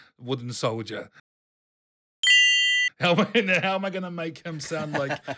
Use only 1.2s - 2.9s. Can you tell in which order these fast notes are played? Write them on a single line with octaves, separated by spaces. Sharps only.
G7 B6 F7